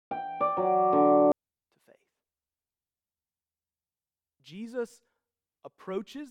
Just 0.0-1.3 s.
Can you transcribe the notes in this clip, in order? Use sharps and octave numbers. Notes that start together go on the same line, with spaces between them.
G5
D5
F#3
D3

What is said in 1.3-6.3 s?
to faith. Jesus approaches